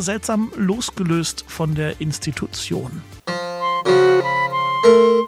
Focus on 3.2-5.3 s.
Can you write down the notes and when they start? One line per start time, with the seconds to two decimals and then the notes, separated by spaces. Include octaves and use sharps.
3.28 F3
3.60 C6
3.86 C#3 F3 F#4
4.23 B5
4.52 C6
4.84 A3 A#4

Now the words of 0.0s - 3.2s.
seltsam losgelöst von der Institution.